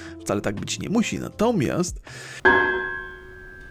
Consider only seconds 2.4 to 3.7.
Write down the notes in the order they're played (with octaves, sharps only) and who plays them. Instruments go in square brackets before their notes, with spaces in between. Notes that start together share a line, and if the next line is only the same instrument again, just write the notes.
[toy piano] F#4 A#5 [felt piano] G6 G#6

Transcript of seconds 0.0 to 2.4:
wcale tak być nie musi. Natomiast